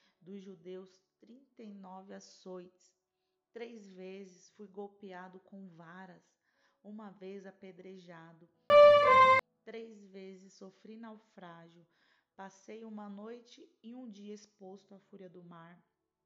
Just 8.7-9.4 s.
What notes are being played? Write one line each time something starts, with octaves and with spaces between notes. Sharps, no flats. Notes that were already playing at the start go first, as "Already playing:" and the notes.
Already playing: D5
C5